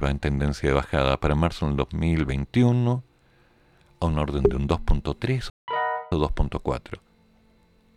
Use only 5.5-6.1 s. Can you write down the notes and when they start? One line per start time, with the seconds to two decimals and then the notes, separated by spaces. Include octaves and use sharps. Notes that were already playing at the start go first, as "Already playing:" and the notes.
5.68 B5
5.71 A#4
5.73 D#5
5.76 F#5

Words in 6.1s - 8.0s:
o 2.4.